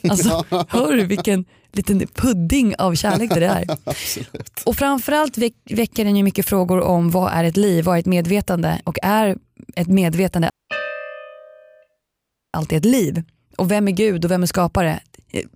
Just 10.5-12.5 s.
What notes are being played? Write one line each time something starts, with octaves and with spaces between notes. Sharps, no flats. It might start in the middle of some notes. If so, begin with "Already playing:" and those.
C5 D5 D#5